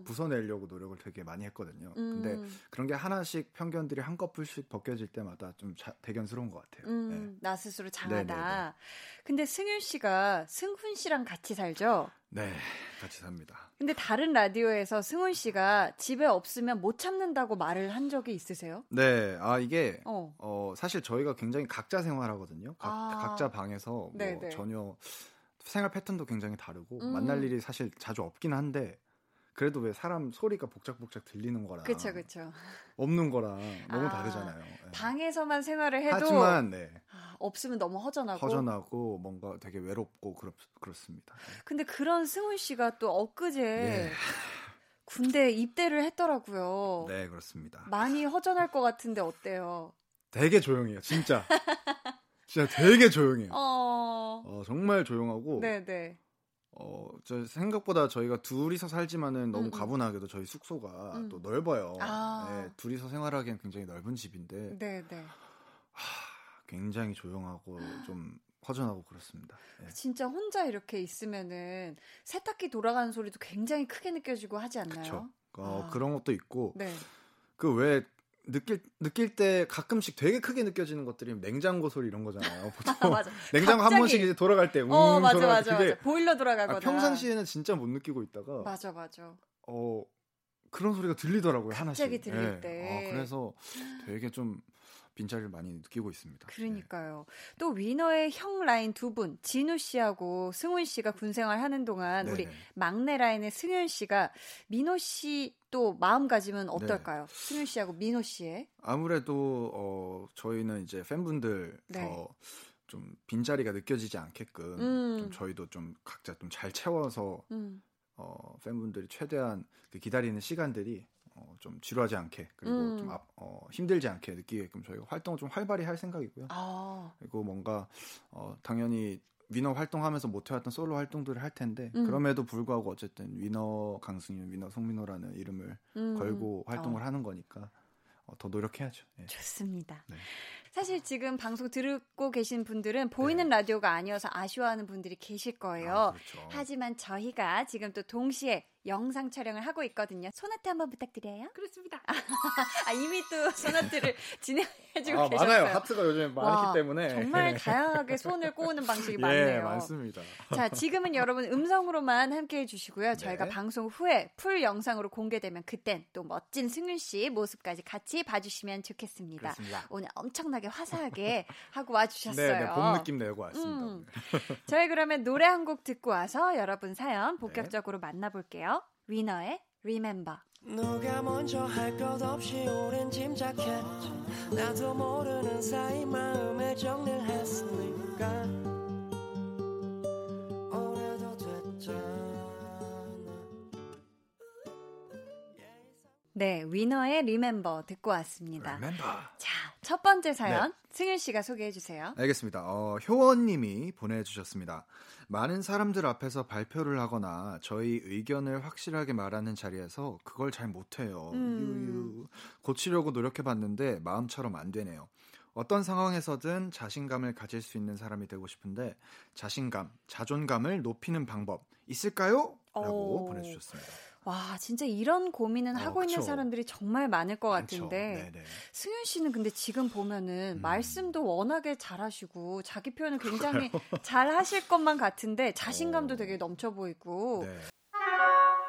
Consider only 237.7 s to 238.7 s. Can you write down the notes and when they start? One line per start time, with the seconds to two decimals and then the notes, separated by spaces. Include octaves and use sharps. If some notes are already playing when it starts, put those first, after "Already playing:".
237.94 G#4
238.00 G4
238.06 F#4
238.12 F#5
238.19 C#5